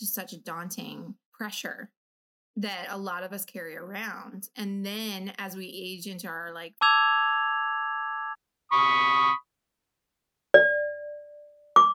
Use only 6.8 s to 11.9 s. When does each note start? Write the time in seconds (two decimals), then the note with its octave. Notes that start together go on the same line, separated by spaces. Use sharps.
6.81 A5 D6 E6 G#6 F7
8.72 B5 C#6 D#6
10.54 D5
11.76 D6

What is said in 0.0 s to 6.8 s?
just such a daunting pressure that a lot of us carry around. And then as we age into our like